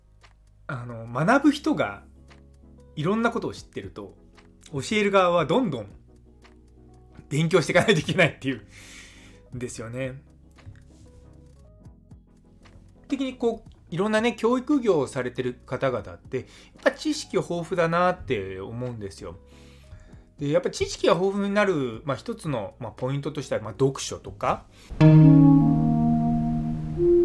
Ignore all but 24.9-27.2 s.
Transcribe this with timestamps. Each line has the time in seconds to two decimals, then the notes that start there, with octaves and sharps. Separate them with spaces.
25.01 D#3
25.20 C#4
25.59 A#3
26.96 F4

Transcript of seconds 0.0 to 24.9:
あの学ぶ人がいろんなことを知ってると教える側はどんどん勉強していかないといけないっていうんですよね。的にこういろんなね教育業をされてる方々ってやっぱ知識豊富だなって思うんですよ。でやっぱ知識が豊富になる、まあ、一つの、まあ、ポイントとしては、まあ、読書とか、